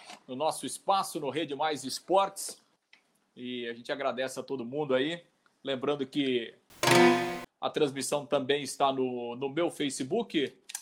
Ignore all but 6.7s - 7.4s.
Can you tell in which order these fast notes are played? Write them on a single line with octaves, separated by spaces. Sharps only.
F4 E3 F3 B3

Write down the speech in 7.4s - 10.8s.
a transmissão também está no, no meu Facebook,